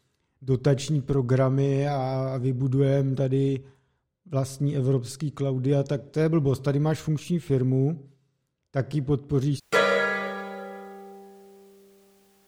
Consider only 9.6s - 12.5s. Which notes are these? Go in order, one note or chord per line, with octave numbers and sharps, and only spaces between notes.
G3 A#4 B4 C#5 D#5